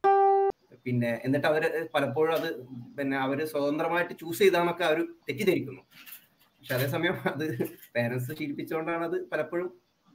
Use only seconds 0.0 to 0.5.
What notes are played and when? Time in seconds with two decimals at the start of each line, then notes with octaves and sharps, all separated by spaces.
0.04 G4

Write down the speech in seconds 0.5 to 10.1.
പിന്നെ എന്നിട്ട് അവർ പലപ്പോഴും അത് പിന്നെ അവർ സ്വതന്ത്രമായിട്ട് ചൂസ് ചെയ്താന്നൊക്കെ അവർ തെറ്റിദ്ധരിക്കുന്നു. പക്ഷെ അതേസമയം അത് പേരൻസ് ശീലിപ്പിച്ചുകൊണ്ടാണ് അത് പലപ്പോഴും